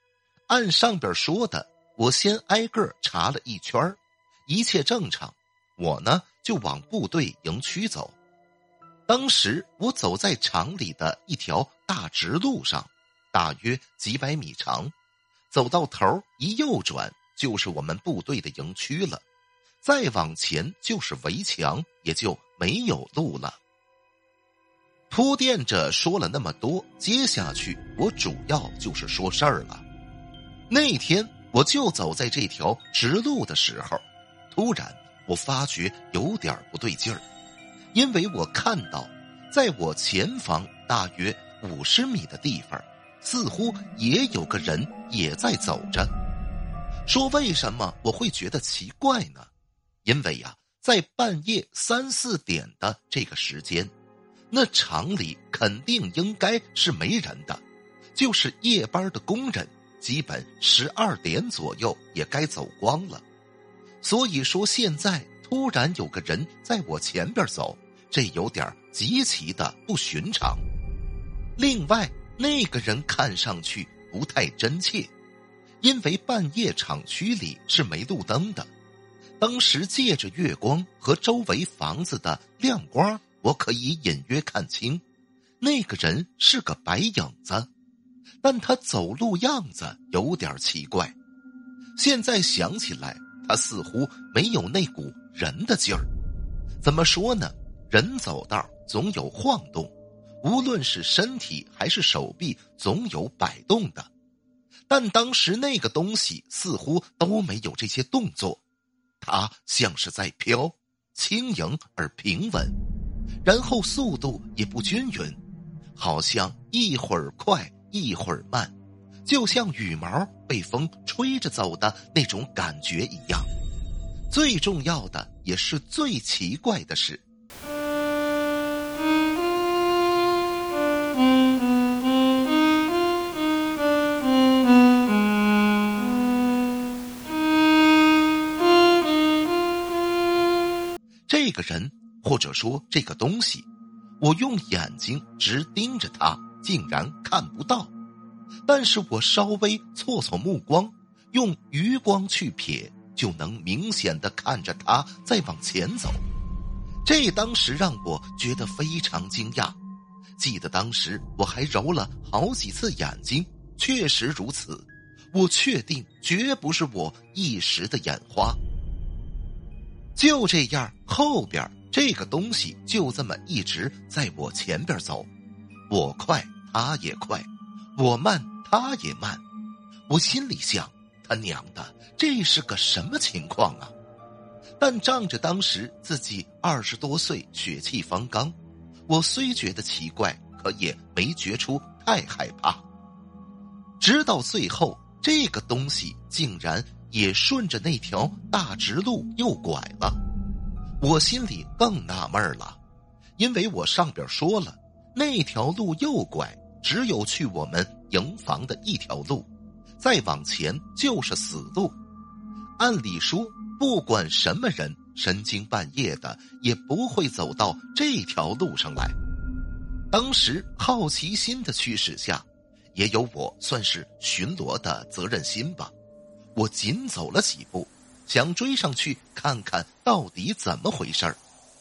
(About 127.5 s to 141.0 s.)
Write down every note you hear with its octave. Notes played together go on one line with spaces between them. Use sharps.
D4
D#4
F4
D4
C4
B3
C4
D#4
F4
D#4
D4
C4
B3
G#3
B3
D#4
F4
D#4
F4
F4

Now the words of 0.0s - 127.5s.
按上边说的，我先挨个查了一圈一切正常，我呢就往部队营区走。当时我走在厂里的一条大直路上，大约几百米长，走到头一右转就是我们部队的营区了，再往前就是围墙，也就没有路了。铺垫着说了那么多，接下去我主要就是说事儿了。那天我就走在这条直路的时候。突然，我发觉有点不对劲儿，因为我看到，在我前方大约五十米的地方，似乎也有个人也在走着。说为什么我会觉得奇怪呢？因为呀，在半夜三四点的这个时间，那厂里肯定应该是没人的，就是夜班的工人，基本十二点左右也该走光了。所以说，现在突然有个人在我前边走，这有点极其的不寻常。另外，那个人看上去不太真切，因为半夜厂区里是没路灯的。当时借着月光和周围房子的亮光，我可以隐约看清，那个人是个白影子，但他走路样子有点奇怪。现在想起来。他似乎没有那股人的劲儿，怎么说呢？人走道总有晃动，无论是身体还是手臂，总有摆动的。但当时那个东西似乎都没有这些动作，它像是在飘，轻盈而平稳，然后速度也不均匀，好像一会儿快一会儿慢。就像羽毛被风吹着走的那种感觉一样。最重要的也是最奇怪的是，